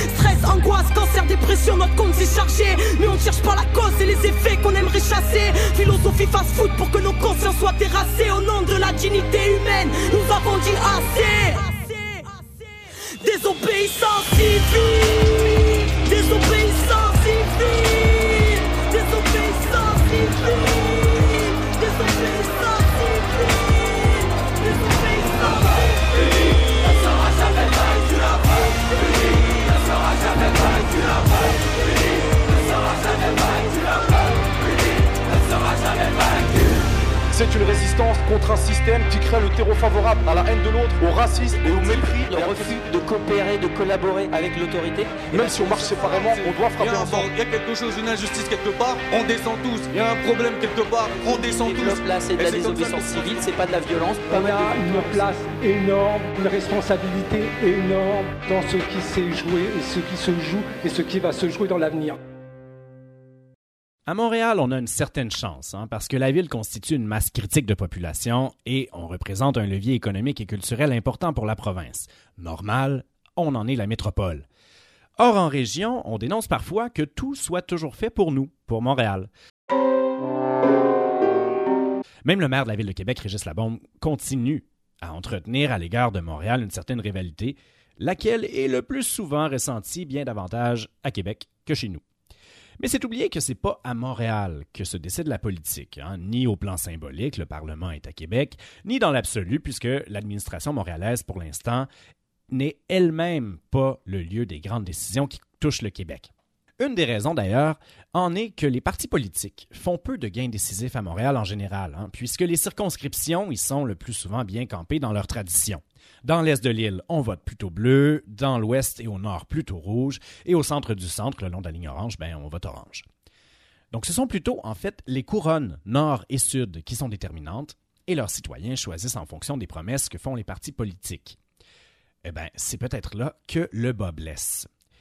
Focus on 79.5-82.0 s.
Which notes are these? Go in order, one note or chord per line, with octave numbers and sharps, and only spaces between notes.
C4 G4 C5 C#5 B5
C3 D4
D#3 C4 C#4 F#4 G#4
A#2 G4
G3 C4